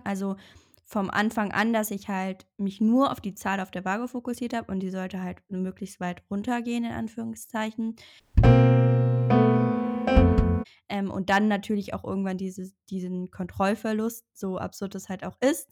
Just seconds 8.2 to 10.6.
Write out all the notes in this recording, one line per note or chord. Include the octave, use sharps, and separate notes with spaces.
A#2
B2 A#3 C4
A3 B3
C4
F2 A3 B3
F2